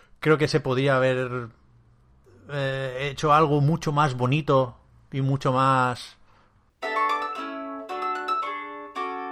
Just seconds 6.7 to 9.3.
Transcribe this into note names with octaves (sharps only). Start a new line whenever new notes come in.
B3 D4 A4 E5
C#6
D6
E6
A3 C#4 E4 E6
A3 D4 F#4 A4 E6
E6
F#6
E6
D4 G#4 C#6
C#4 F#4 A4 D6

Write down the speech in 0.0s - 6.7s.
Creo que se podía haber eh, hecho algo mucho más bonito y mucho más,